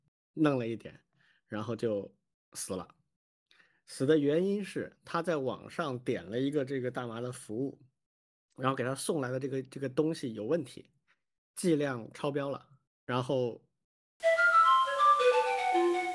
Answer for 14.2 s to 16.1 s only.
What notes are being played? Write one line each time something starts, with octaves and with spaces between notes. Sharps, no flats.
E5
F6
E6
C6
C#5
D6
B4
A5
G5
F#5
F4
F#5